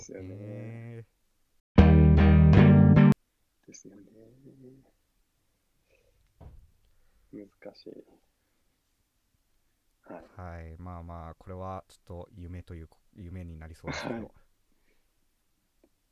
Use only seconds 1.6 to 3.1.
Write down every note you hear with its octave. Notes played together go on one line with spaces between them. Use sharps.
D#2 D#3 G3
D#2 D#3 G3
F#2 D3 G3 A#3
D3 G3 A#3